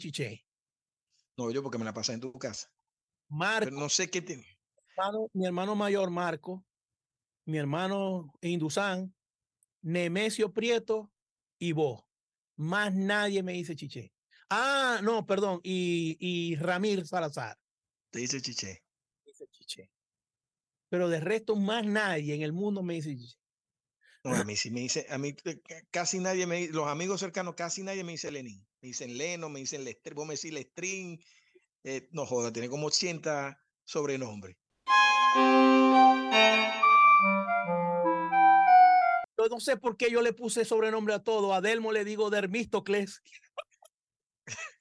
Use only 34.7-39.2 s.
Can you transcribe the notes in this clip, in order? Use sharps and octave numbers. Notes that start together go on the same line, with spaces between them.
G#5 C6
C4 G4
G5
A3 A#5
D6
G3
F5
F3
E4
G5
F#5
F5